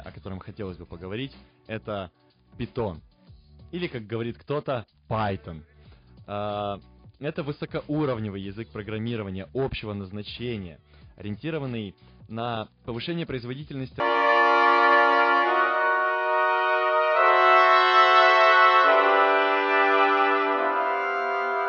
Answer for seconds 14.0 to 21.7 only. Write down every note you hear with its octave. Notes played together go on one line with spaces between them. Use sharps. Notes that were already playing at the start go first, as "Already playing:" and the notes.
Already playing: C#4 F4 A#4 D5
F#4 A#4 D#5
F#4 A4 C5 E5
D4 G4 B4 E5 G5
B3 E4 G4 C5 F5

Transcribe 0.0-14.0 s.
о котором хотелось бы поговорить, это Python. Или, как говорит кто-то, Python. А, это высокоуровневый язык программирования общего назначения, ориентированный на повышение производительности